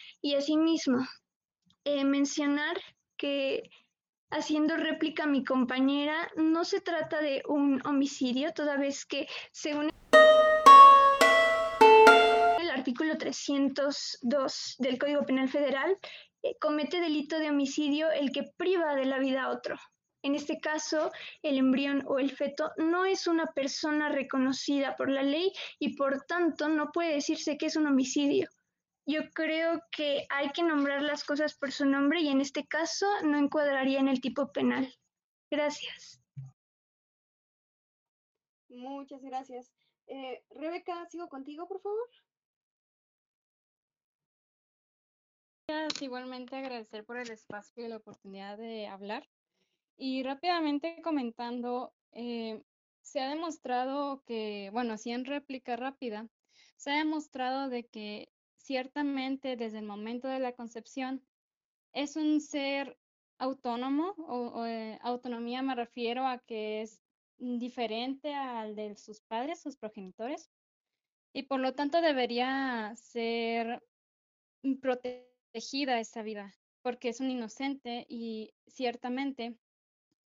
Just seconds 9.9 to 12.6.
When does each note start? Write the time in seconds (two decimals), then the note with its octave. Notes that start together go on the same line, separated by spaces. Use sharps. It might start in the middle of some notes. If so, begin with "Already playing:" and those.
10.13 D#5
10.66 C#5
11.21 E5
11.81 A4
12.07 F5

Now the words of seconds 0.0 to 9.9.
Y asimismo, eh, mencionar que haciendo réplica a mi compañera, no se trata de un homicidio, toda vez que, según